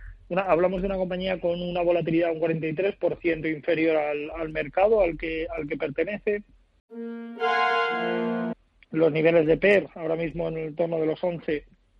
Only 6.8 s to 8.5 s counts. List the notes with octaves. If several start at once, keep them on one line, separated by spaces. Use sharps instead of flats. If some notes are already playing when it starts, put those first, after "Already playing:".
A#3
A#4 F5 F#5 G#5 C6
E3 F3 A#3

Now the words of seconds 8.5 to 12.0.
Los niveles de PER ahora mismo en el torno de los 11